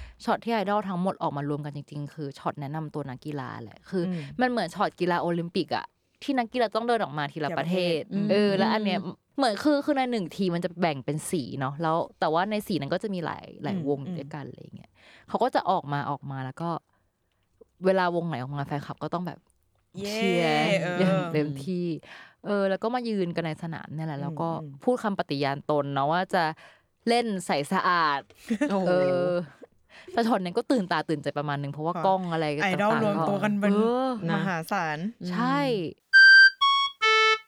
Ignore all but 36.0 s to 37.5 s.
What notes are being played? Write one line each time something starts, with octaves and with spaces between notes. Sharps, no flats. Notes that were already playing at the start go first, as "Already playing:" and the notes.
G6
C#6
A4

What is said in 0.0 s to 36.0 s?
ช็อตที่ไอดอลทั้งหมดออกมารวมกันจริง ๆ คือช็อตแนะนำตัวนักกีฬาแหละคืออมันเหมือนช็อตกีฬาโอลิมปิกอะที่นักกีฬาต้องเดินออกมาทีละประเทศ เออ แล้วอันเนี้ยเหมือนคือคือในหนึ่งทีมมันจะแบ่งเป็นสีเนาะแล้ว แต่ว่าในสีนั้นก็จะมีหลายหลายวงด้วยกันอะไรเงี้ยเขาก็จะออกมาออกมาแล้วก็เวลาวงไหนออกมาแฟนคลับก็ต้องแบบเย้เชียร์เอออย่างเต็มที่เออ แล้วก็มายืนกันในสนามเนี่ยแหละ แล้วก็พูดคำปฏิญาณตนเนาะว่าจะเล่นใส่สะอาดโอ้โหเออแต่ช็อตนั้นก็ตื่นตาตื่นใจประมาณนึงเพราะว่ากล้องอะไรไอดอลต่างๆรวมตัวกันเป็นเออมหาศาลใช่